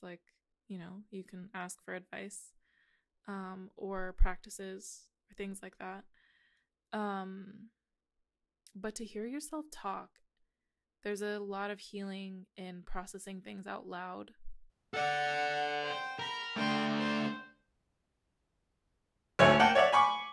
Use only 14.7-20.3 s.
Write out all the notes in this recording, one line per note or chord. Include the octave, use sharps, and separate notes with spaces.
A4 D5 F#5
C5 G5
A#4 A#5 B5
A3 D4 G5 C6
C5
G#1 D2 A3 C#5
A#3 F#5 G5 A5
C#5 D5 E5 F#5
G#5 B5 C#6 D6